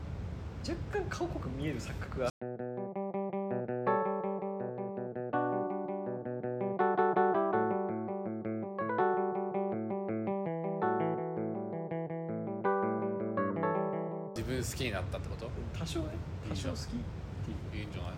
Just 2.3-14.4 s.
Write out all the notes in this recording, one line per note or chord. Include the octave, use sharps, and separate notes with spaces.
B2
B2
G3
G3
G3
G3
B2
B2
G3 A4 C#5
G3
G3
G3
B2
G3
B2
B2
B2 D4 F#4
G3
G3
G3
B2
B2
B2
G3
G3 F#4 A4
G3 F#4 A4
G3 F#4 A4
G3 E4 G4
A2 F#4 A4
G3
A2
G3
A2
A2
G3
A2 C#5
B4
G3 F#4 A4
G3
G3
G3
A2
G3
A2
G3
E3
G3
A2 F#4 A4
E3
E3
A2
G3
E3
E3
E3
A2
G3
G3 G4 B4
A2
G3
A2
G2 C#5
E3
A4 C#5
G3
E3
G3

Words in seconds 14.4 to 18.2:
自分好きになったってこと？多少ね。多少好き。っていういいんじゃない？